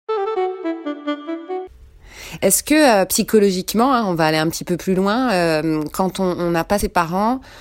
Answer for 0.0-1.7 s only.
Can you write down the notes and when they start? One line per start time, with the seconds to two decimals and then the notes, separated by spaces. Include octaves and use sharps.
0.09 A4
0.17 G4
0.26 A4
0.37 F#4
0.64 E4
0.86 D4
1.07 D4
1.28 E4
1.49 F#4